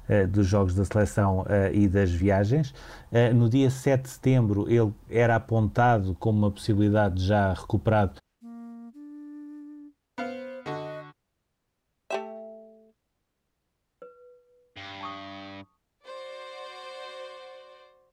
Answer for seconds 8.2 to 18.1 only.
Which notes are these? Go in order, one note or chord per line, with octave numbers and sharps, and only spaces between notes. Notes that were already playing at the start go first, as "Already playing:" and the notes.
A#3
D4
B3 C5 F5
D3 F#4 D#5
A3 G4 E5
B4
G2
A5 C#6 D#6
F#4 C5 D5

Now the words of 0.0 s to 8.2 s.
dos jogos da seleção e das viagens. no dia 7 de setembro, ele era apontado como uma possibilidade de já recuperar